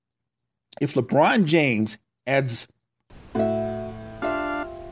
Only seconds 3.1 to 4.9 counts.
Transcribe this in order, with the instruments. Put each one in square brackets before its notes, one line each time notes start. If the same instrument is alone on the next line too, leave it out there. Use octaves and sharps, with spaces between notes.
[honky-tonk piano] A2 [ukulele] F#4 E5
[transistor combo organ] D4 F5 [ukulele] F4 G4 E5